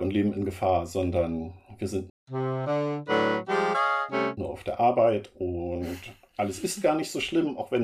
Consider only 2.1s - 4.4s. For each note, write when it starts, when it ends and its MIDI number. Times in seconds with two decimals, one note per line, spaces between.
2.30 2.66 48
2.67 2.97 50
3.09 3.36 45
3.09 3.36 50
3.09 3.36 54
3.09 3.36 71
3.49 3.71 53
3.49 3.71 55
3.49 3.71 56
3.49 3.71 67
3.74 4.03 68
3.74 4.03 73
3.74 4.03 75
3.74 4.03 77
4.12 4.28 48
4.12 4.28 55
4.12 4.28 57
4.12 4.28 61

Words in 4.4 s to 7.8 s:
nur auf der Arbeit und alles ist gar nicht so schlimm, auch wenn